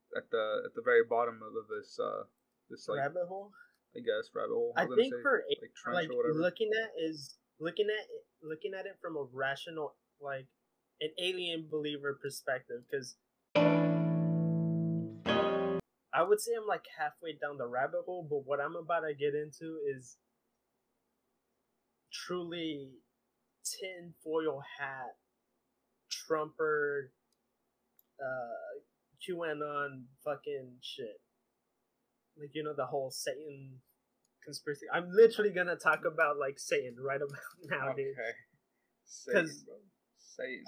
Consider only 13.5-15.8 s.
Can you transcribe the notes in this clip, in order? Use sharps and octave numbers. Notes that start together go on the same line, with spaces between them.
A2 E3 C#4 D4 B4 D5
F2 F3 G3 C#5 D#5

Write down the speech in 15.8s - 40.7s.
I would say I'm like halfway down the rabbit hole, but what I'm about to get into is truly tin foil hat, Trumper, uh, QAnon fucking shit. Like you know the whole Satan conspiracy. I'm literally gonna talk about like Satan right about now, dude. okay. 'Cause Satan. Satan.